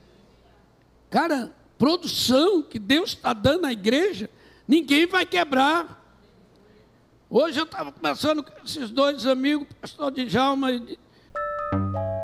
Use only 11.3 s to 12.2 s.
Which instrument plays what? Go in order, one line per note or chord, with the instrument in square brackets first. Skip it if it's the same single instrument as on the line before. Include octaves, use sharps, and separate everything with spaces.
[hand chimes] D5 E6 A6
D#6
[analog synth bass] G2
[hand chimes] C#5 E5 G#5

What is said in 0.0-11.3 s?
Cara, produção que Deus está dando à igreja, ninguém vai quebrar. Hoje eu estava conversando com esses dois amigos, pastor Djalma e